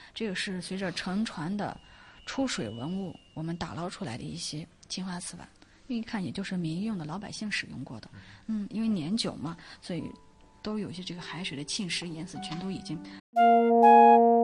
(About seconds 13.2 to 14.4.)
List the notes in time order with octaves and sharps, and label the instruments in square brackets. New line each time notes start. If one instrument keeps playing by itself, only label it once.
[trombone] A#3 [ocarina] F5
[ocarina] G#5